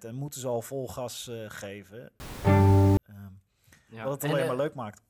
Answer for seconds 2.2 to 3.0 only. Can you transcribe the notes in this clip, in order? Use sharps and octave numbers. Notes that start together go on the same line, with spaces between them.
G2 G3 D4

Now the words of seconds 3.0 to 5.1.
Ehm, Ja. wat het En, alleen eh, maar leuk maakt.